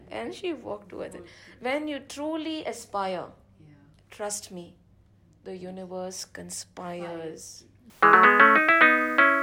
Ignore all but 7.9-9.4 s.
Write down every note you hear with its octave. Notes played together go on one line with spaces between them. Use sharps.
E3 G#3
F#3 A3
G#3 B3
A3 C#4
D#4
E4
B3 D#4
C#4 E4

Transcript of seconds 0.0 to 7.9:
And she walked towards it. When you truly aspire, Yeah. trust me, the universe conspires.